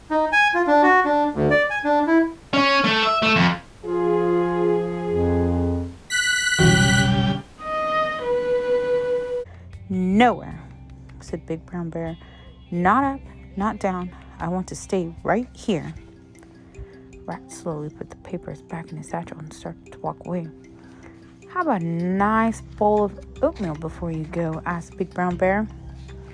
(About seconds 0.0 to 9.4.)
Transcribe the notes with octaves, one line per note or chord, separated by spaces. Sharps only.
D#4
G#5
F4
D4
F#4
D4
D2
D5
G#5
D4
E4
C#4
A3
E5
A3
F2
F3 F4 G#4
F2
F#6 B6
F1 B1 C#3 E3 G3 F#4 G5
D#5
B4